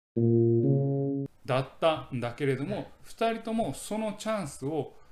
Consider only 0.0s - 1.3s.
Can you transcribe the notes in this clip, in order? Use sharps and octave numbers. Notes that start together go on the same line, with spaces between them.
A#2
C#3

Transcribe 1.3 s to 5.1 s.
だったんだけれども、2人ともそのチャンスを